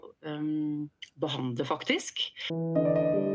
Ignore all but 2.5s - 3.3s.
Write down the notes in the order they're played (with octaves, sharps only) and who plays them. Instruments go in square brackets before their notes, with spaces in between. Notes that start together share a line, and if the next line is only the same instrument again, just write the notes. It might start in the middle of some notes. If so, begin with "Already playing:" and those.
Already playing: [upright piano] E3
[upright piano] D3 [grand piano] D#5
[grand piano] D5
D#5
[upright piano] G3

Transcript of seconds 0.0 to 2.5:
behandle, faktisk.